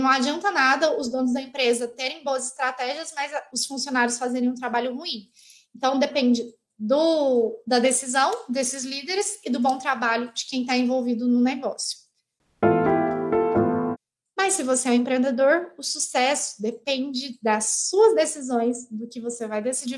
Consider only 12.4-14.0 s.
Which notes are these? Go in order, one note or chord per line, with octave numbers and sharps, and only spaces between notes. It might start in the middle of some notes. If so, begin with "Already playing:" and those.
A2 E3 B3 F4 A4
E4 G4
F4 A4
A2 E3 B3 F4 A4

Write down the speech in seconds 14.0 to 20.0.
Mas se você é um empreendedor, o sucesso depende das suas decisões, do que você vai decidir